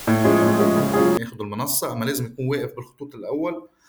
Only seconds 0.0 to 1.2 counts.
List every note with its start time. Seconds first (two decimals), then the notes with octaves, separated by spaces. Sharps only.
0.07 A2
0.24 F3 G#3 C#4 G#4
0.42 A2
0.59 F3 G#3 C#4 G#4
0.77 C#3
0.93 F#3 C#4 F4 G#4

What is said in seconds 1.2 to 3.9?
ياخذ المنصة أما لازم يكون واقف بالخطوط الأول